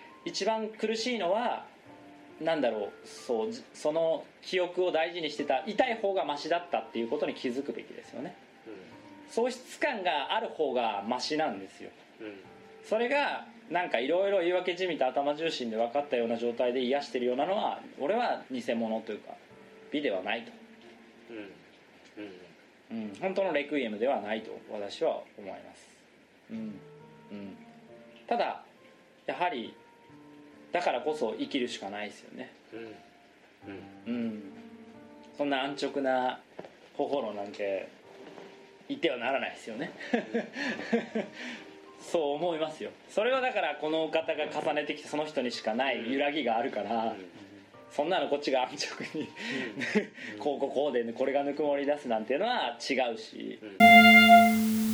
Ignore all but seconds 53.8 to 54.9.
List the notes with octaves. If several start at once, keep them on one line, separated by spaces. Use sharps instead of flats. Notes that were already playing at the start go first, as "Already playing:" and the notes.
Already playing: A3 F5